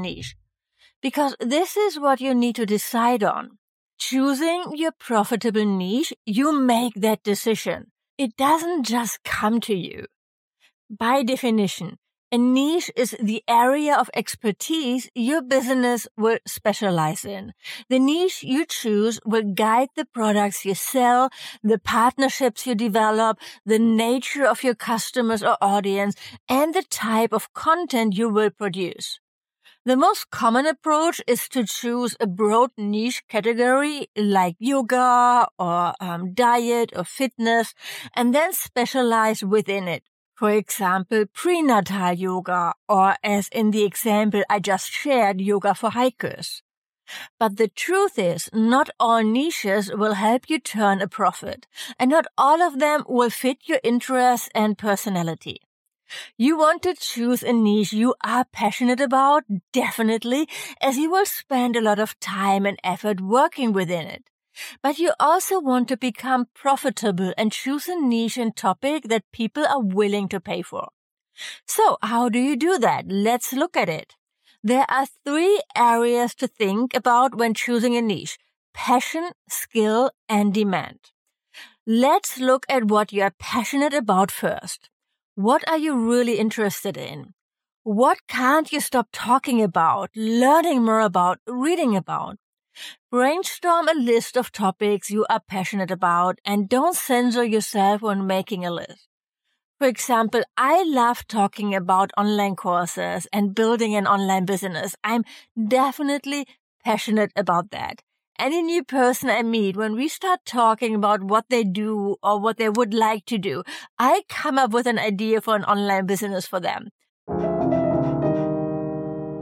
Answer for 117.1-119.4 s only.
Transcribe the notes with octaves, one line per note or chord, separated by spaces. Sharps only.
D2 D3 F3 G#3
E5
F2 C3 E3 F5
E5
D#5
D2 C3 E3
E5
D#3 G3 D#5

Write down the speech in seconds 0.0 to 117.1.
niche. Because this is what you need to decide on. Choosing your profitable niche, you make that decision. It doesn't just come to you. By definition, a niche is the area of expertise your business will specialize in. The niche you choose will guide the products you sell, the partnerships you develop, the nature of your customers or audience, and the type of content you will produce. The most common approach is to choose a broad niche category like yoga or um, diet or fitness and then specialize within it. For example, prenatal yoga or as in the example I just shared, yoga for hikers. But the truth is, not all niches will help you turn a profit, and not all of them will fit your interests and personality. You want to choose a niche you are passionate about, definitely, as you will spend a lot of time and effort working within it. But you also want to become profitable and choose a niche and topic that people are willing to pay for. So how do you do that? Let's look at it. There are three areas to think about when choosing a niche. Passion, skill, and demand. Let's look at what you are passionate about first. What are you really interested in? What can't you stop talking about, learning more about, reading about? Brainstorm a list of topics you are passionate about and don't censor yourself when making a list. For example, I love talking about online courses and building an online business. I'm definitely passionate about that. Any new person I meet, when we start talking about what they do or what they would like to do, I come up with an idea for an online business for them.